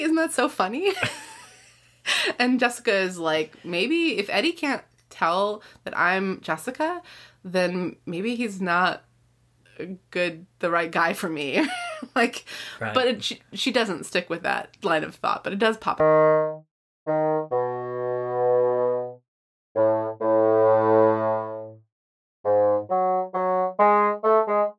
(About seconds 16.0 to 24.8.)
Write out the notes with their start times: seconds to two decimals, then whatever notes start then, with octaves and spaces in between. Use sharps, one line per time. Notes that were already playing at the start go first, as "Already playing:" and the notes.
Already playing: D#3
17.07 D#3
17.52 B2
19.76 A2
20.21 A2
22.45 G#2
22.90 F#3
23.34 F#3
23.79 G#3
24.24 A3
24.47 G#3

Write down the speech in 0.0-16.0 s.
Isn't that so funny? and Jessica is like, maybe if Eddie can't tell that I'm Jessica, then maybe he's not a good, the right guy for me. like, Right. but it, she, she doesn't stick with that line of thought, but it does pop